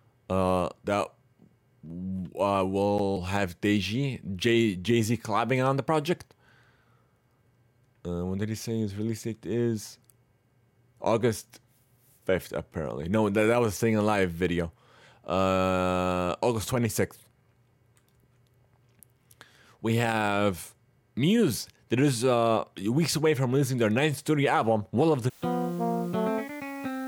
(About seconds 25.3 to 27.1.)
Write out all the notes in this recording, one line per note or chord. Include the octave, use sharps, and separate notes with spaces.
F3 B3
A#3
F#3 A3
C4
C#4
D4
C#4
C4